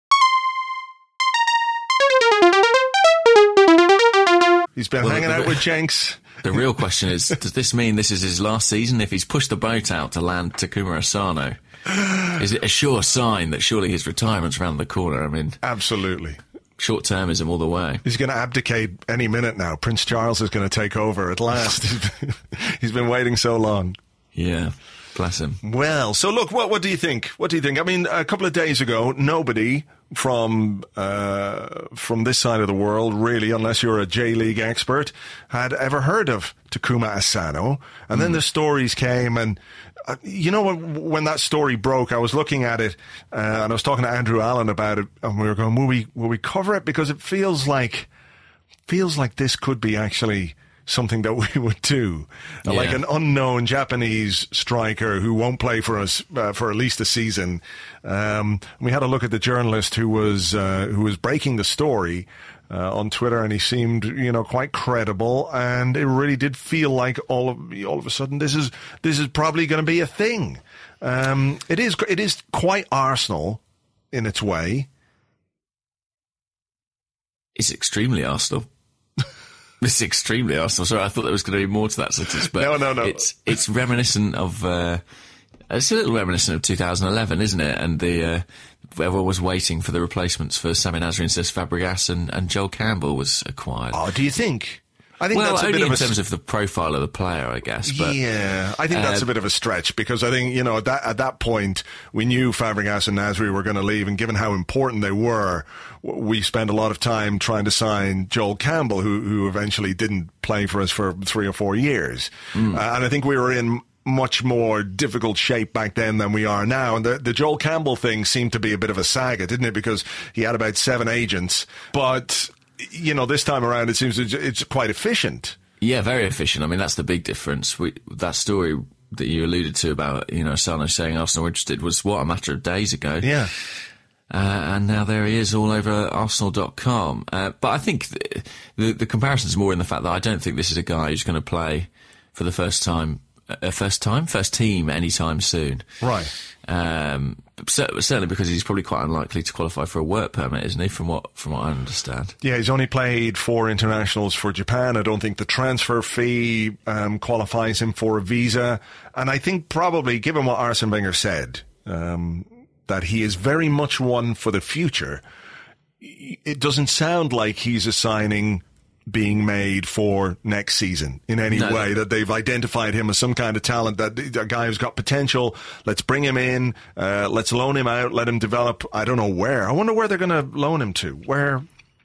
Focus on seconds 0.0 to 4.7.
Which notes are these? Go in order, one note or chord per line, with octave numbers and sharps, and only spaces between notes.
C#6
C6
C6
A#5
A#5
C6
C#5
C5
A#4
G#4
F4
G4
A#4
C5
G5
E5
A#4
G#4
G4
E4
F4
G4
A#4
G4
F4
F4